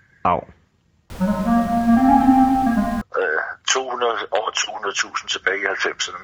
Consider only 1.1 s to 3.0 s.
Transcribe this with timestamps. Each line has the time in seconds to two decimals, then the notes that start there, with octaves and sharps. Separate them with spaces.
1.20 F#3
1.27 G#3
1.45 A#3
1.87 A#3
1.96 C4
2.08 C#4
2.20 C4
2.32 C4
2.66 A#3
2.77 G#3